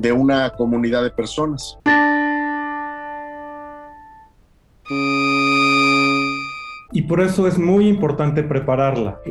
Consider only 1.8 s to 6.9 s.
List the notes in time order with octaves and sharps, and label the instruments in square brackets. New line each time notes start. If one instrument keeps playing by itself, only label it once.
[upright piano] D4 [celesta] A5 A6 A#6
[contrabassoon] C#3 [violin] D#6 D7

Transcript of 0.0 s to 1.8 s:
de una comunidad de personas.